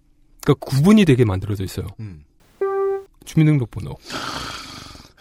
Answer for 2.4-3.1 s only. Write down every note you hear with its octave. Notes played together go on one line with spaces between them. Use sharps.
G4